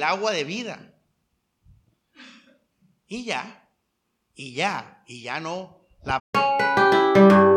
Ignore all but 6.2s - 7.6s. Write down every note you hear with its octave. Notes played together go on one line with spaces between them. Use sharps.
C#4
B4
G4
E4
G3
G2